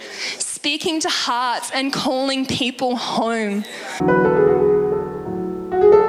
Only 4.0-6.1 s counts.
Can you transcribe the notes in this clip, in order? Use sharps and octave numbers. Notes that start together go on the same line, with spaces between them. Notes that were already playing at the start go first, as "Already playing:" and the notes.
Already playing: E2 D3 F#3
B4
A4
G#4
F#4
G#4
A4
A2 F#3
F#4
G#4
A4